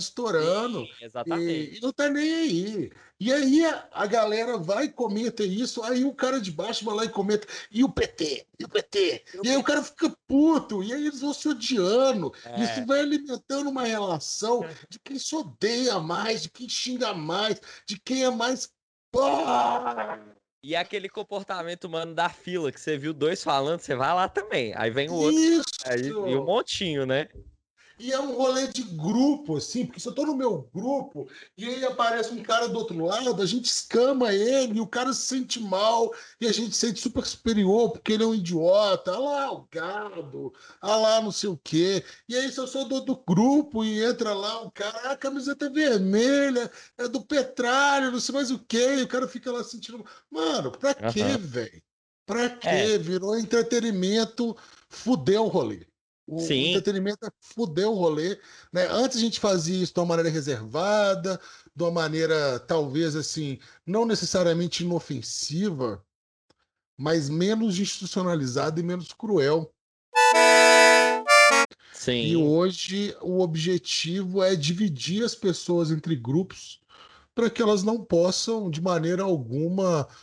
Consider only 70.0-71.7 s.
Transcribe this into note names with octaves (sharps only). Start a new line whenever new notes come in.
B4 A5
B3 E4 A4
D5 F5
A#3 C#4